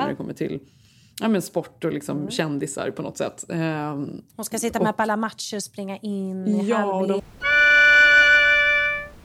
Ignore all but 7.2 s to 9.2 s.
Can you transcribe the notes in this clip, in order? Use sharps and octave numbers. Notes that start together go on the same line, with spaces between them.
D5 F#6